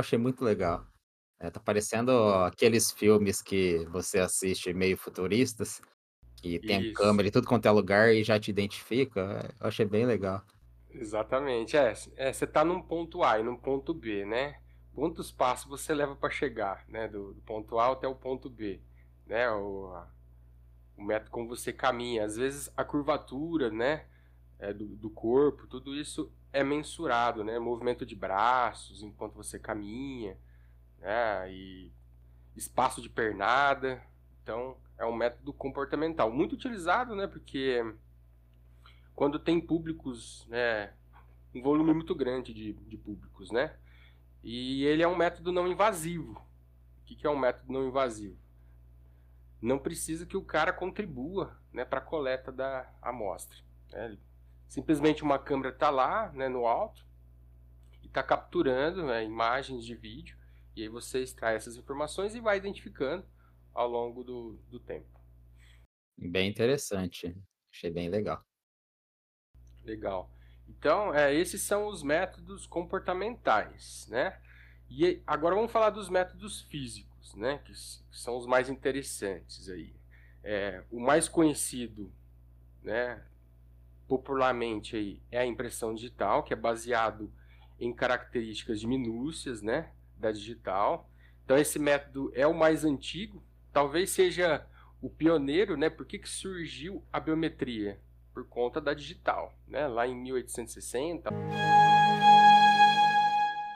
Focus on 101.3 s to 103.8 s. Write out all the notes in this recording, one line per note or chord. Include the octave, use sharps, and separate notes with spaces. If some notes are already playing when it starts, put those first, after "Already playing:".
Already playing: G#2 D#3 G#3
G#5
G#5